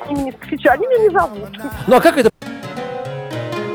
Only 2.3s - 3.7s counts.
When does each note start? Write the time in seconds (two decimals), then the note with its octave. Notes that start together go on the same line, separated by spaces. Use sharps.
2.42 A#3 C#4
2.63 D3 F#3
2.77 B3 C4
3.05 C#3
3.31 A#2 D#4
3.52 G#3 F4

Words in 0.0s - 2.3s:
с ними не встречаю. Они меня не зовут. Ну, а как это